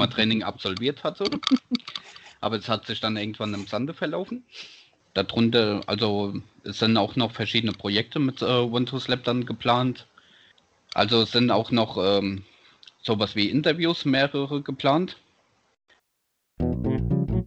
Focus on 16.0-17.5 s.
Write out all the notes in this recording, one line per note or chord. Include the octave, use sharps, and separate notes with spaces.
E2 B2
B1
A2 C3
A#1
C#3 F3 G3
A#1 A2 F#3